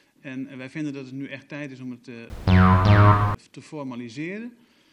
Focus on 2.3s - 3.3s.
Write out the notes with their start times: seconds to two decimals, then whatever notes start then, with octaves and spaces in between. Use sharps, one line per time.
2.47 F#2
2.85 G#2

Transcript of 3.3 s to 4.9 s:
te formaliseren.